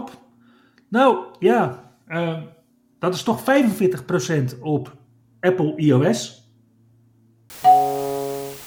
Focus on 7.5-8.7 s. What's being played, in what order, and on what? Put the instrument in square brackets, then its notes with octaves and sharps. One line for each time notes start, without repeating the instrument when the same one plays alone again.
[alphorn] C#3 [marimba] F#5